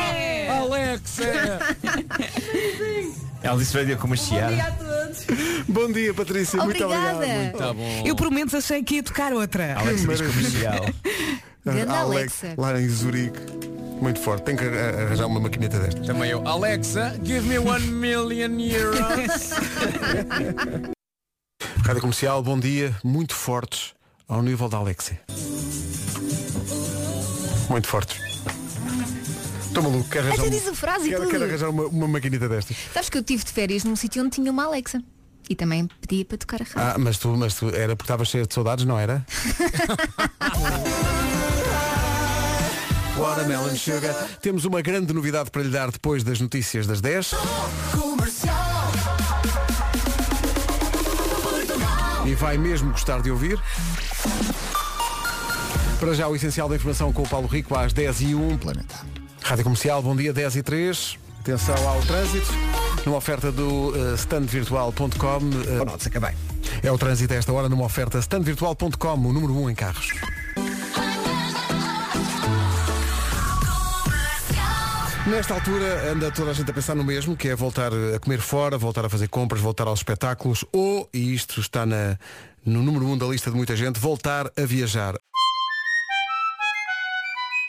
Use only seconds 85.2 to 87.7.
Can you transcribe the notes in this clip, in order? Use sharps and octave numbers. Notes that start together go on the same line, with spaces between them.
C6
C6
A6
A#6
G5
E6
G#5
C7
F#5
D7
B5
D#7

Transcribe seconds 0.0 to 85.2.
Alexa! Ela disse radio comercial. Bom dia a todos. Bom dia, Patrícia. Muito Obrigada. obrigado. Muito Tá bom. Eu por menos achei que ia tocar outra. Que maravilha. Grande A Alexa. Lá em Zurique. Muito forte. Tem que arra- arranjar uma maquineta destas. Também eu. Alexa, give me one million euros. Rádio Comercial, bom dia. Muito fortes ao nível da Alexia. Muito fortes. Estou maluco, quero arranjar, Até um- diz a frase e quero, tudo. quero arranjar uma, uma maquinita destas. Sabes que eu tive de férias num sítio onde tinha uma Alexa. E também pedia para tocar a rádio. Ah, mas tu, mas tu era porque estavas cheio de saudades, não era? Watermelon Sugar. Temos uma grande novidade para lhe dar depois das notícias das 10. E vai mesmo gostar de ouvir. Para já o essencial da informação com o Paulo Rico às 10 e 1. Planeta. Rádio Comercial, bom dia, 10 e 3. Atenção ao trânsito. Numa oferta do uh, standvirtual.com. Uh, Pronto, acabei. é o trânsito a esta hora numa oferta standvirtual.com, o número 1 um em carros. Nesta altura anda toda a gente a pensar no mesmo, que é voltar a comer fora, voltar a fazer compras, voltar aos espetáculos, ou, e isto está na, no número 1 um da lista de muita gente, voltar a viajar.